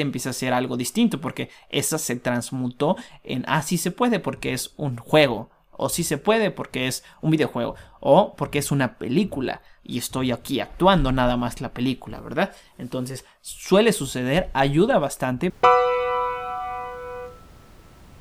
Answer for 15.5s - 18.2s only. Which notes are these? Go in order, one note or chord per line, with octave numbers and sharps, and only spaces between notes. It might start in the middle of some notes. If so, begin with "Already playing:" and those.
B4 F#5 B5 D6 E6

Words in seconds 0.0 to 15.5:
empieza a ser algo distinto porque esa se transmutó en ah sí se puede porque es un juego o sí se puede porque es un videojuego, o porque es una película y estoy aquí actuando nada más la película, ¿verdad? Entonces suele suceder, ayuda bastante